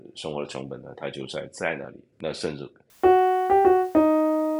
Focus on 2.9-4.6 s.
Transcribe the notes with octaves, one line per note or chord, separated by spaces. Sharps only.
F#4
G4
F#4
D#4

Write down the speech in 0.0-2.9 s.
生活的成本呢，它就在在那里。那甚至